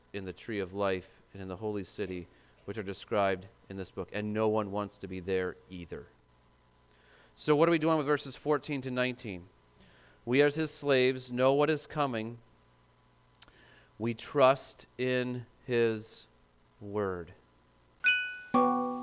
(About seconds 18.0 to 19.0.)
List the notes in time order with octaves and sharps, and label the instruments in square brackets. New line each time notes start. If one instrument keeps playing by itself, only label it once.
[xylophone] F#6 D#7 F#7
[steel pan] B3 [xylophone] G5 C#6 D6